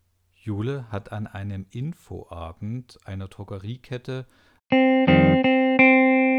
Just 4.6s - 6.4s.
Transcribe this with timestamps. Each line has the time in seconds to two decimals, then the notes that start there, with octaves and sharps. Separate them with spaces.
4.72 C4
5.07 F2 D#3 G3 C4
5.44 C4
5.79 C4